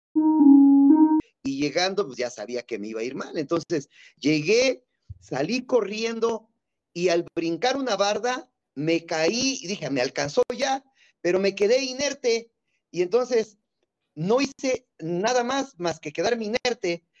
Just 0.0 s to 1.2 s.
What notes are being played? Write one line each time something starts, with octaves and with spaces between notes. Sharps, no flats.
D#4
C#4
D#4
D#4